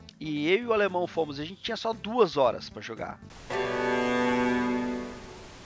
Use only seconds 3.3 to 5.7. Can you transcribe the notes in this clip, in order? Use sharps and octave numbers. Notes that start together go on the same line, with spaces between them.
B2 G3 A3 C#4